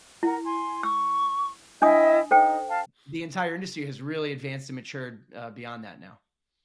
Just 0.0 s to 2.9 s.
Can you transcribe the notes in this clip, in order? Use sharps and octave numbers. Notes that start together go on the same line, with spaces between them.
E4 A#4 F#5
G#5 C6
C#6 E6
D4 E4 D#5 G5 G#5 D#6
D#4 A4 C5 G5
F5 A5